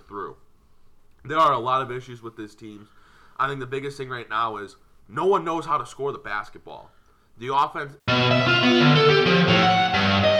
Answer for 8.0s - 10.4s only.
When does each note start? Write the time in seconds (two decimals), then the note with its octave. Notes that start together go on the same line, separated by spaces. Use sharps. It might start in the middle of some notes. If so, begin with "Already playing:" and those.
8.08 B2
8.31 E5
8.47 F4
8.63 B3
8.81 D3
8.95 A4
9.09 G4
9.26 F3
9.48 A2
9.63 F#5
9.94 G2
10.24 D#5